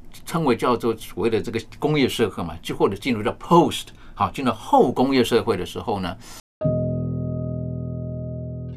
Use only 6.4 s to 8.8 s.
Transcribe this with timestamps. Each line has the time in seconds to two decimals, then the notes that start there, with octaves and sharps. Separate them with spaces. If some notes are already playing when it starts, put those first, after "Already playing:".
6.61 E1 D#5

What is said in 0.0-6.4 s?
称为叫做所谓的这个工业社会嘛，就或者进入到 post 好，进了后工业社会的时候呢，